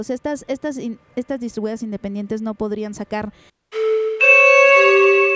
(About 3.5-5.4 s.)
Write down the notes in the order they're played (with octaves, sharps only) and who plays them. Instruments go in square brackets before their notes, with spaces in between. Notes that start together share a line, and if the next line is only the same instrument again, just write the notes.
[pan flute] A4
[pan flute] C5 [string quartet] C#5 [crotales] E7
[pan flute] G4